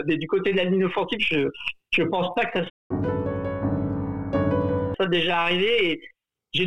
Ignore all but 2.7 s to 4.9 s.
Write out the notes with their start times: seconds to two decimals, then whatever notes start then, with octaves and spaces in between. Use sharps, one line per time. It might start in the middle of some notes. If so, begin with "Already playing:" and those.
2.90 G#1 F#2 D3 F#4
3.04 B4
3.08 A4
3.26 C#5
3.45 C#5
3.62 G#1 F#2 D3
4.33 G#1 F#2 D3 C#5
4.51 B4
4.69 B4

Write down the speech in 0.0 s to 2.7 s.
mais du côté de la ligne offensive, je je pense pas que ça